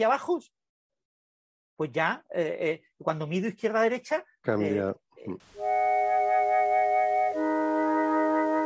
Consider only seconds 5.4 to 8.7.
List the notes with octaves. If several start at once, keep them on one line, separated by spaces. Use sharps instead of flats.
G#4 D#5 F#5
D#4 G#4 B4 D#5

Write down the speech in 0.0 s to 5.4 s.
abajos, pues ya eh, eh, cuando mido izquierda a derecha, Cambia. eh,